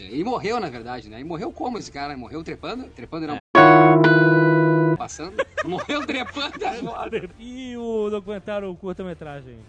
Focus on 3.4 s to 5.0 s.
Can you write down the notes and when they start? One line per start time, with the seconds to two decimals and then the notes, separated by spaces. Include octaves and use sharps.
3.55 D#3 E4 F4 C#5 F#5
4.04 B4